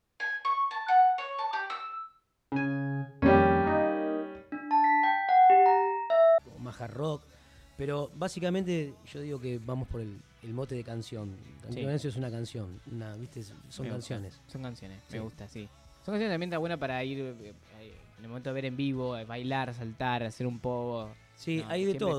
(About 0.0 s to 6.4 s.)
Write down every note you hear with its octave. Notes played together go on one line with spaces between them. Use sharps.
G#5
C#6
A5
F#5
C#5
A5
G4
E6
C#3 G#5
F2 D#3 G3 A#3 C#4
A#3 D#4
D4
A5
B6
G5
F#5
G4
A#5
E5